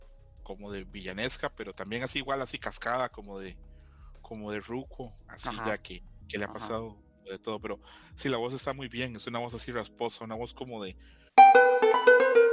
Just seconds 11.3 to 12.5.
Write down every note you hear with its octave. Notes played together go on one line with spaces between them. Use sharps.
G5
B4
A4
B5
B4
C5
A#4